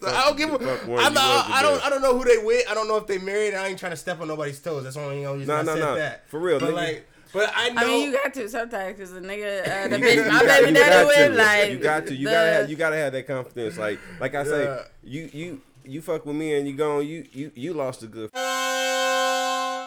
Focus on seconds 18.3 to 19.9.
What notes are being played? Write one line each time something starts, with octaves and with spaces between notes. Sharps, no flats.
C4 C5 F#5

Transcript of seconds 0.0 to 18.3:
So Fuck, I don't give a. fuck one, I'm not, was the I don't. best. I don't know who they with. I don't know if they married. I ain't trying to step on nobody's toes. That's the only reason No, I no, said no. that. For real, but nigga. like, but I know. I mean, you got to sometimes because the nigga, uh, the bitch, my got- baby you daddy with, like, you got to, you the- gotta, have, you gotta have that confidence. Like, like I say, Yeah. you, you, you fuck with me and you gone, you, you, you lost a good